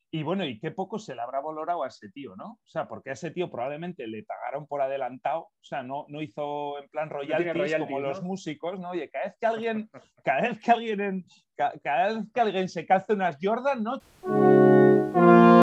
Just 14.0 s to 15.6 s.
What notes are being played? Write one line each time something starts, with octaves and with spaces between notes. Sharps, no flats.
C#3 G#3 D#4 F#4
F3 A#3 F4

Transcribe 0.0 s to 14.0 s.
Y bueno, y qué poco se le habrá valorado a ese tío, ¿no? O sea, porque a ese tío probablemente le pagaron por adelantado, o sea, no, no hizo en plan royalties, royalties, como ¿no? los músicos, ¿no? Oye, cada vez que alguien, cada vez que alguien en, ca- cada, vez que alguien se calce unas Jordan, ¿no?